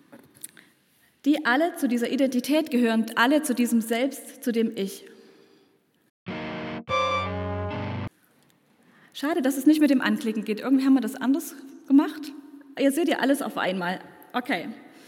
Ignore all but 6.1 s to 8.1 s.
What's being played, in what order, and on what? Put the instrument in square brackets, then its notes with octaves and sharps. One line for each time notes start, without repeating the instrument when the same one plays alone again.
[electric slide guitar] F#3 A#3 D#4
[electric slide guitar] F#2 C#5 [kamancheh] C5 D6
[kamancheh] G#3
[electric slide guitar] G2 B2 D4